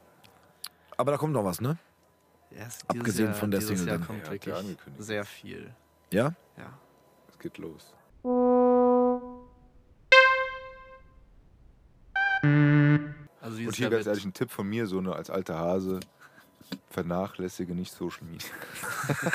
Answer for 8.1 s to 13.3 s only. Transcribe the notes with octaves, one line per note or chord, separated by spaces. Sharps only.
B3
C5
G5
D3